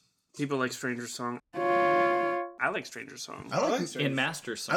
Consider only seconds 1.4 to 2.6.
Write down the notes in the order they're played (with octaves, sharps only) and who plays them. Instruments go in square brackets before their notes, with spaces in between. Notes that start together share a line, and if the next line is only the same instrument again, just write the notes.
[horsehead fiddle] F4 C#5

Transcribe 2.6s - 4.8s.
I like Stranger Song. I like in master song.